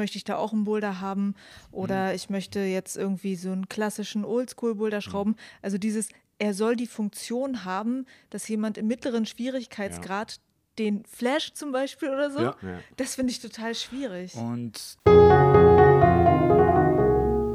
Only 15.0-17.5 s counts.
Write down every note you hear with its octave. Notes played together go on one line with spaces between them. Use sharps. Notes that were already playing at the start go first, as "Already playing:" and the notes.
F2 G#4
C#3 F#4
F2 G#4
C#3 F#4
F2 F4
C3 D#3 F4
F2 G#4
F#4
F4
C3 D#3 F#4
C2 G#4
A#2